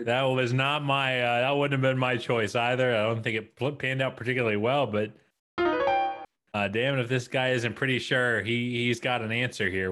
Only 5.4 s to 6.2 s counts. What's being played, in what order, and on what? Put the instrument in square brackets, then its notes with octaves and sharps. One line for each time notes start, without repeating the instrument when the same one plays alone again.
[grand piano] F4
D#4
B4
C#5
G5